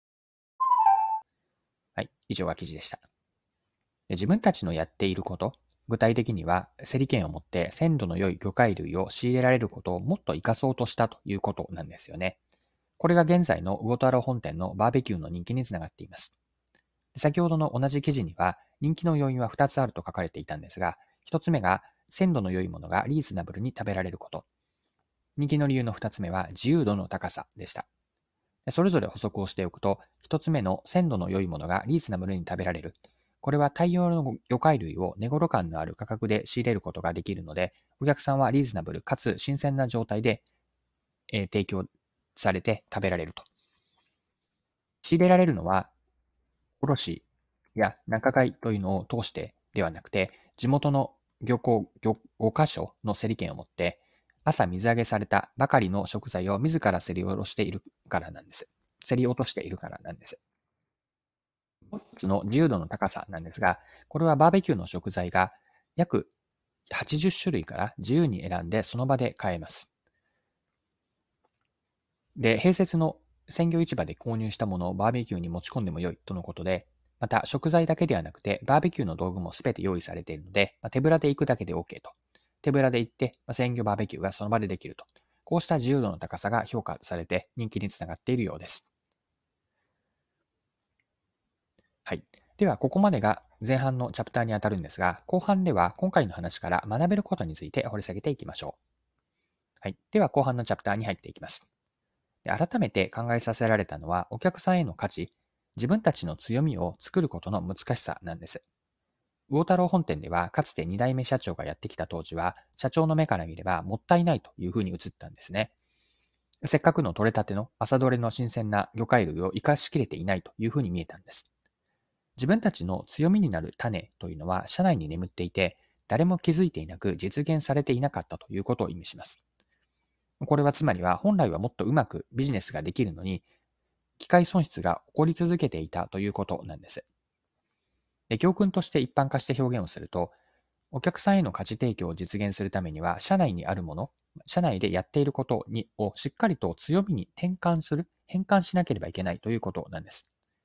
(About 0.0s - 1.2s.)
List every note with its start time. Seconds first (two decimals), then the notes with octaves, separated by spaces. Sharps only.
0.60 C6
0.69 B5
0.78 A5
0.86 G5
0.95 A5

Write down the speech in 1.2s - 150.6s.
はい、以上が記事でした。自分たちのやっていること、具体的には、競り券を持って鮮度の良い魚介類を仕入れられることをもっと活かそうとしたということなんですよね。これが現在の魚太郎本店のバーベキューの人気につながっています。先ほどの同じ記事には、人気の要因は2つあると書かれていたんですが、1つ目が、鮮度の良いものがリーズナブルに食べられること。人気の理由の2つ目は、自由度の高さでした。それぞれ補足をしておくと、1つ目の鮮度の良いものがリーズナブルに食べられる。これは大量の魚介類を寝頃感のある価格で仕入れることができるので、お客さんはリーズナブルかつ新鮮な状態で、えー、提供されて食べられると。仕入れられるのは、卸 や仲買というのを通してではなくて、地元の漁港漁5箇所の競り券を持って、朝水揚げされたばかりの食材を自ら競り下ろしているからなんです。競り落としているからなんです。の自由度の高さなんですが、これはバーベキューの食材が約 80種類から自由に選んでその場で買えます。で、併設の鮮魚市場で購入したものをバーベキューに持ち込んでも良いとのことで、また食材だけではなくてバーベキューの道具もすべて用意されているので、まあ、手ぶらで行くだけで OK と。手ぶらで行って、まあ、鮮魚バーベキューがその場でできると。こうした自由度の高さが評価されて人気につながっているようです。はい。では、ここまでが前半のチャプターにあたるんですが、後半では今回の話から学べることについて掘り下げていきましょう。はい。では、後半のチャプターに入っていきます。で改めて考えさせられたのは、お客さんへの価値、自分たちの強みを作ることの難しさなんです。魚太郎本店では、かつて2代目社長がやってきた当時は、社長の目から見ればもったいないというふうに映ったんですね。せっかくの取れたての朝取れの新鮮な魚介類を活かしきれていないというふうに見えたんです。自分たちの強みになる種というのは社内に眠っていて、誰も気づいていなく実現されていなかったということを意味します。これはつまりは本来はもっとうまくビジネスができるのに、機械損失が起こり続けていたということなんです。で教訓として一般化して表現をすると、お客さんへの価値提供を実現するためには、社内にあるもの、社内でやっていることにをしっかりと強みに転換する、変換しなければいけないということなんです。